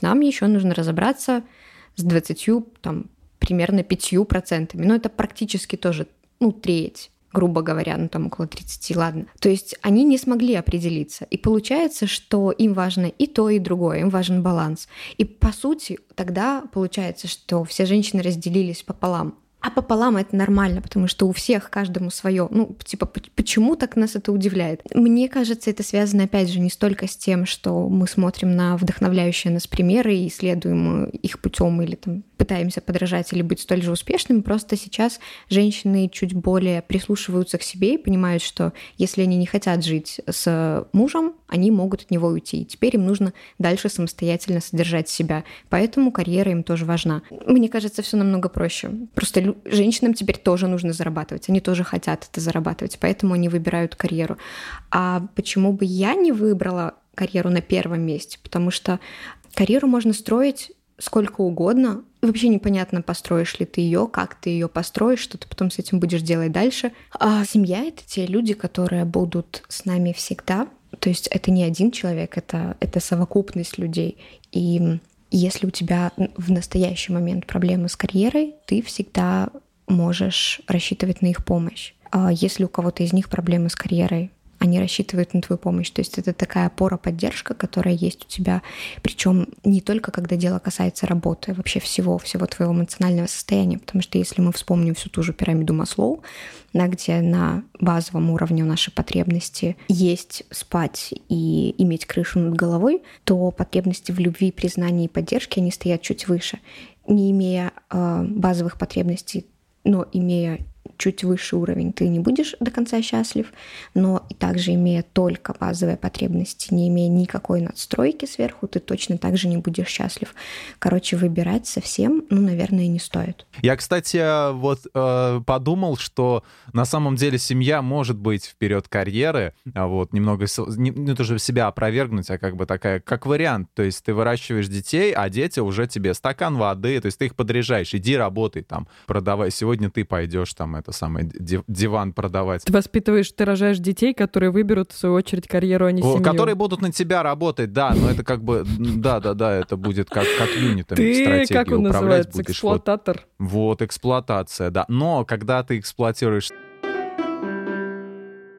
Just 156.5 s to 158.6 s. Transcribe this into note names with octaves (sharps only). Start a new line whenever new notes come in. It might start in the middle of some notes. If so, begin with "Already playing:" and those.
Already playing: G4
G4
F#4
E4
G3
G3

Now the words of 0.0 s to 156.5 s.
нам еще нужно разобраться с 20, там, примерно 5%. Но это практически тоже, ну, треть грубо говоря, ну там около 30, ладно. То есть они не смогли определиться. И получается, что им важно и то, и другое, им важен баланс. И по сути тогда получается, что все женщины разделились пополам. А пополам это нормально, потому что у всех каждому свое. Ну, типа, почему так нас это удивляет? Мне кажется, это связано, опять же, не столько с тем, что мы смотрим на вдохновляющие нас примеры и исследуем их путем или там пытаемся подражать или быть столь же успешными, просто сейчас женщины чуть более прислушиваются к себе и понимают, что если они не хотят жить с мужем, они могут от него уйти. И теперь им нужно дальше самостоятельно содержать себя. Поэтому карьера им тоже важна. Мне кажется, все намного проще. Просто женщинам теперь тоже нужно зарабатывать. Они тоже хотят это зарабатывать, поэтому они выбирают карьеру. А почему бы я не выбрала карьеру на первом месте? Потому что карьеру можно строить сколько угодно. Вообще непонятно, построишь ли ты ее, как ты ее построишь, что ты потом с этим будешь делать дальше. А семья это те люди, которые будут с нами всегда. То есть это не один человек, это, это совокупность людей. И если у тебя в настоящий момент проблемы с карьерой, ты всегда можешь рассчитывать на их помощь. А если у кого-то из них проблемы с карьерой, они рассчитывают на твою помощь. То есть это такая опора, поддержка, которая есть у тебя. Причем не только когда дело касается работы, вообще всего, всего твоего эмоционального состояния. Потому что если мы вспомним всю ту же пирамиду Маслоу, да, где на базовом уровне наши потребности есть спать и иметь крышу над головой, то потребности в любви, признании и поддержке, они стоят чуть выше. Не имея э, базовых потребностей, но имея чуть выше уровень, ты не будешь до конца счастлив, но и также имея только базовые потребности, не имея никакой надстройки сверху, ты точно так же не будешь счастлив. Короче, выбирать совсем, ну, наверное, не стоит. Я, кстати, вот э, подумал, что на самом деле семья может быть вперед карьеры, а вот немного, не, не то чтобы себя опровергнуть, а как бы такая, как вариант. То есть ты выращиваешь детей, а дети уже тебе стакан воды, то есть ты их подряжаешь, иди работай там, продавай. Сегодня ты пойдешь там это самое диван продавать. Ты воспитываешь, ты рожаешь детей, которые выберут в свою очередь карьеру, а не семью. Которые будут на тебя работать, да, но это как бы, да, да, да, это будет как как юнитами ты, как он управлять называется, будешь. эксплуататор. Вот, вот эксплуатация, да. Но когда ты эксплуатируешь